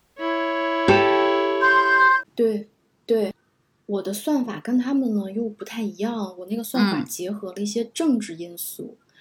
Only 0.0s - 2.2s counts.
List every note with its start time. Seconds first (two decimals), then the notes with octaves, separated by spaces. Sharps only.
0.19 E4 C#5
0.88 G4 A4
1.61 C6 G6